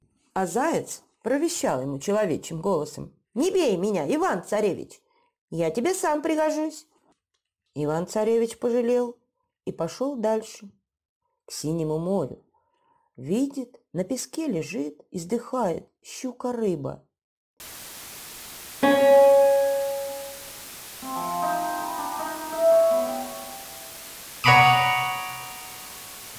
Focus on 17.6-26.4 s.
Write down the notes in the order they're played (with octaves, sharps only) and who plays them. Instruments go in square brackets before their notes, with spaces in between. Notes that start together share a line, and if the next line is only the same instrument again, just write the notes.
[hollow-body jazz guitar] C#4
[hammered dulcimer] C4
F3
D#4
B5
D4
D#4
E5
C#5
B3
G5
[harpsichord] C#5 F#5 A#5 B5 D6 D#6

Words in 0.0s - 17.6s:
А заяц провещал ему человечьим голосом. «Не бей меня, Иван-царевич! Я тебе сам пригожусь!» Иван-царевич пожалел и пошел дальше, к синему морю. Видит, на песке лежит, издыхает щука-рыба.